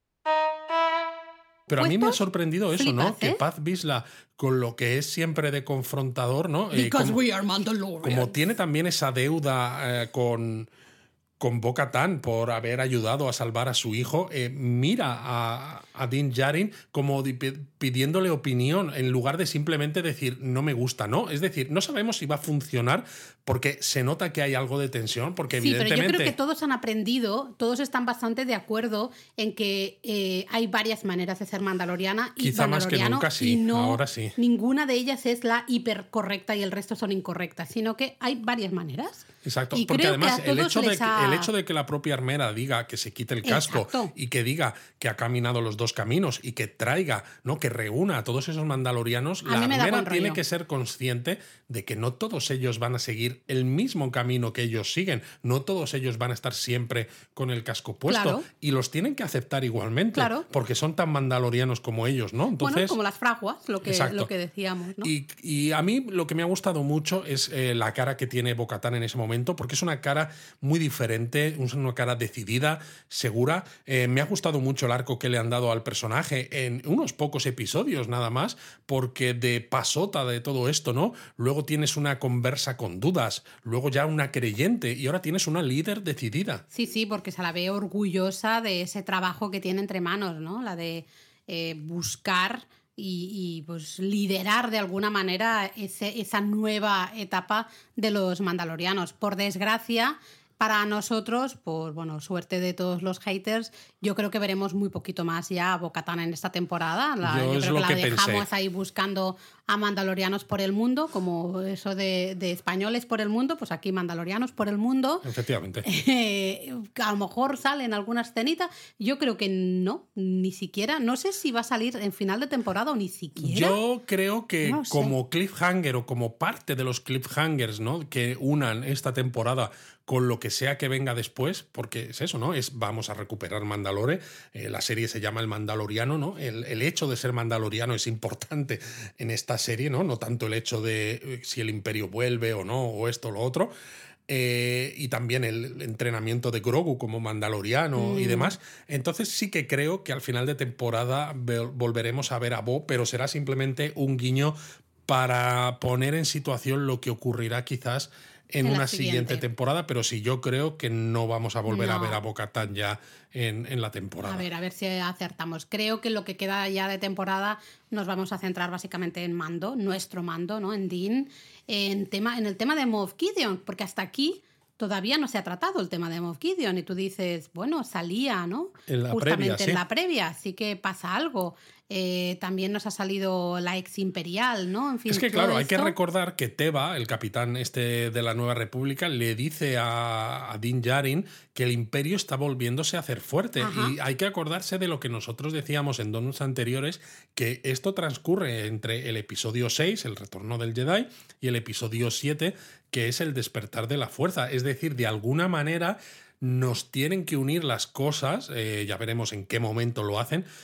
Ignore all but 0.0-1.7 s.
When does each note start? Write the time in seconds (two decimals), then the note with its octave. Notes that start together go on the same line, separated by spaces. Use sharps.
0.26 D#4
0.70 E4